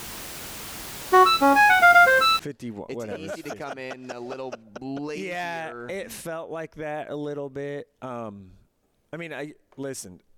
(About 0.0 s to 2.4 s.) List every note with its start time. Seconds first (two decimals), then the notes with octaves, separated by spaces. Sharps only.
1.13 F#4
1.26 E6
1.41 C#4
1.56 G#5
1.69 F#5
1.82 F5
1.95 F5
2.06 C5
2.21 E6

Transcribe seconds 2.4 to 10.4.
51. It's whatever. easy to come in a little lazier. Yeah, it felt like that a little bit. Um, I mean, I listen.